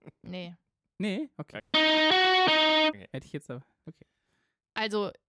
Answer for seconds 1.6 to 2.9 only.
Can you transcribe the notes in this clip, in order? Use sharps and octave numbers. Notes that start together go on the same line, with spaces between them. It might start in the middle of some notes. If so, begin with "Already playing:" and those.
D#4
F#4
D#4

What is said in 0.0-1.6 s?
Nee. Nee? Okay.